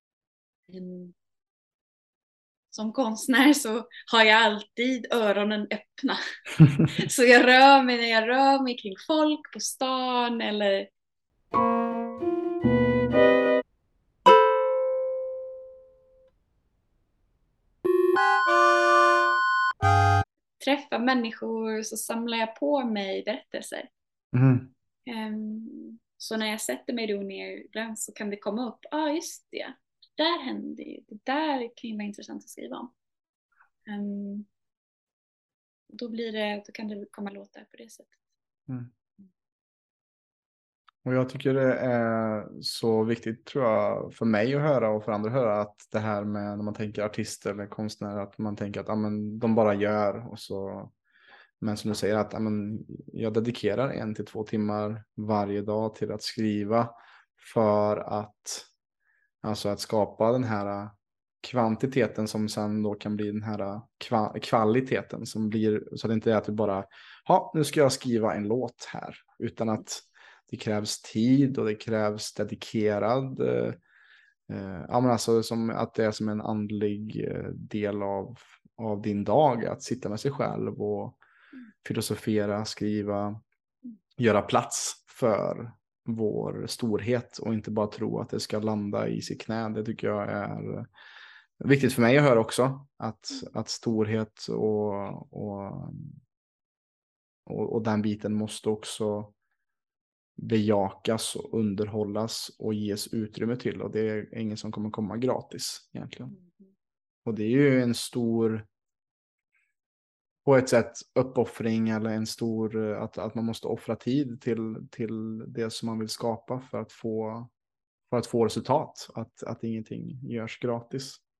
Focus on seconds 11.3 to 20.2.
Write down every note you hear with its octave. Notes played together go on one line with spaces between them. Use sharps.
A#3 C5 B5 C#6
E4 F4
D#2 B2 B4
C4 G4 B4 D5 D#5
A4 C5 B5
F4 F#4
G4 G#5 C6 F#6
F4 D5 D6
G2 G#4 F5 G5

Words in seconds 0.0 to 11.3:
um, som konstnär så har jag alltid öronen öppna. så jag rör mig när jag rör mig kring folk på stan eller